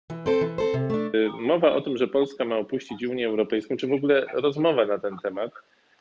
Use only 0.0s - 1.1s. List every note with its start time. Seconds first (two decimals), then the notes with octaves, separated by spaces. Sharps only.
0.10 E3
0.26 C4 A4 C5
0.41 E3
0.58 C4 A4 C5
0.74 C3
0.90 A3 D4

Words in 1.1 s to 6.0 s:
mowa o tym, że Polska ma opuścić Unię Europejską, czy w ogóle rozmowa na ten temat,